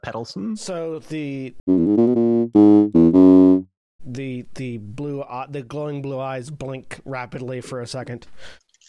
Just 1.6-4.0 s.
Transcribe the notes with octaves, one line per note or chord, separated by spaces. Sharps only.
F#2
E2
G#2
A#2
B2
A#2
G#2
E2
F#2